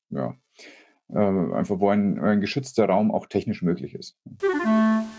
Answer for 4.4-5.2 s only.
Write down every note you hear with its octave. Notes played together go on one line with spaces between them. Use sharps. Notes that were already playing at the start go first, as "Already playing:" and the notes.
G4
F#4
D4
F4
A3